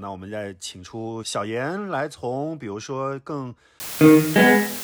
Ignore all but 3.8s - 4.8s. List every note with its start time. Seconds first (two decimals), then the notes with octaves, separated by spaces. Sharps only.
4.01 D#3
4.36 G#3 B3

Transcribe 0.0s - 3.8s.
那我们再请出小严来，从比如说更。